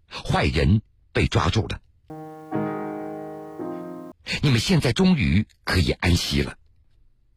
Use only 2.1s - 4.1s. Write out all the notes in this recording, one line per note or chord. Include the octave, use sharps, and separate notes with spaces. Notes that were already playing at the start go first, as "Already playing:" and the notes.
Already playing: D#3
D#3 G#3 D#4 F#4
F3 C4 D#4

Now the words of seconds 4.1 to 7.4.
你们现在终于可以安息了。